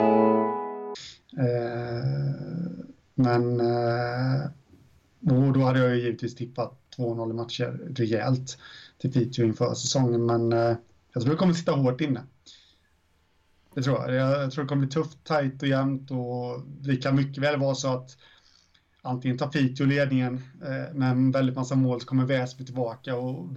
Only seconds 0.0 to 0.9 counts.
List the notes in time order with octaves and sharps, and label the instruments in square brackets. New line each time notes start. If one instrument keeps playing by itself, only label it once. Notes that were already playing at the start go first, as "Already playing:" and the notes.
Already playing: [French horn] A2 [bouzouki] G#3 B3 E4 G#4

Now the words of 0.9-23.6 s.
Eh, men och då hade jag ju givetvis tippat 2-0 i matcher rejält till Piteå inför säsongen, men jag tror det kommer sitta hårt inne. Det tror jag. Jag tror det kommer bli tufft, tajt och jämnt och det kan mycket väl vara så att antingen tar Piteå ledningen eh, med en väldigt massa mål så kommer Väsby tillbaka och